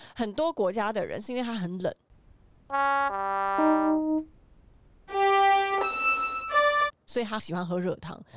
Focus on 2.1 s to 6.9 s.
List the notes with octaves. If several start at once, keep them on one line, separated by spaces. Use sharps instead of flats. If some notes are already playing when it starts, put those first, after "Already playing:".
C#4
G3
D#4
G4
E6
D5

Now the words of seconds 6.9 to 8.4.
所以他喜欢喝热汤，